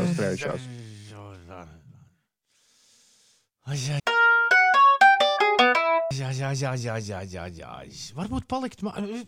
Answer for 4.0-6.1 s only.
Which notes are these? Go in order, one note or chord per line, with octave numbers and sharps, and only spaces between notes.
A#4
F#5
C#5
G5
D5
G#4
B3
E4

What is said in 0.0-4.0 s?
sastrēgušās. Jā,